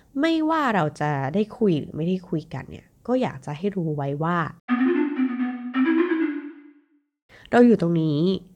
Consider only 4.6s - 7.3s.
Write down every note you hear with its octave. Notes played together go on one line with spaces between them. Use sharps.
B3
C4
F4
D4
C4
B3
B3
C4
E4
F4
E4
D4